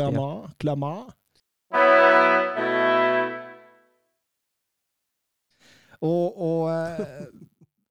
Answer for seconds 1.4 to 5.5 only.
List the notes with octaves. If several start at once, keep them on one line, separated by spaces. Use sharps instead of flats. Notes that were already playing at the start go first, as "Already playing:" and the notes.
F#3 B3 E4
B2 A3 E4